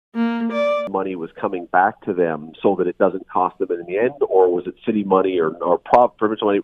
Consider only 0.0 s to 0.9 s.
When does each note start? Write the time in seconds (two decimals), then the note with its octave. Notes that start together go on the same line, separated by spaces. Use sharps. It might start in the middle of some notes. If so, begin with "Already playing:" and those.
0.15 A#3
0.52 D5